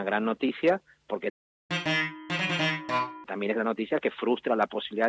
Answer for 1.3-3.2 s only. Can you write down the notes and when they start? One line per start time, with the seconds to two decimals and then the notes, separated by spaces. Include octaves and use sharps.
1.71 F3
1.86 D#3
2.30 F3
2.39 F#3
2.49 F3
2.59 D#3
2.89 B2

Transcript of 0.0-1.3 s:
gran noticia, porque